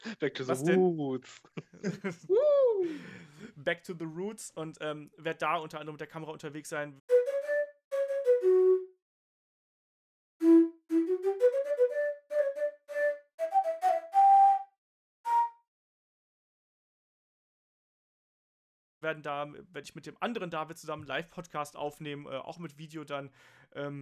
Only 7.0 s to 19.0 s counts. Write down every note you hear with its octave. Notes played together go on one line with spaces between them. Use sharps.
B4
C#5
D5
C#5
C#5
B4
F#4
E4
E4
F#4
G4
B4
C#5
D5
B4
D5
D5
C#5
D5
D5
E5
G5
E5
F#5
E5
G5
A#5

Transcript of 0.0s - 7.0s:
Back to the Roots. Back to the Roots und ähm, werde da unter anderem mit der Kamera unterwegs sein.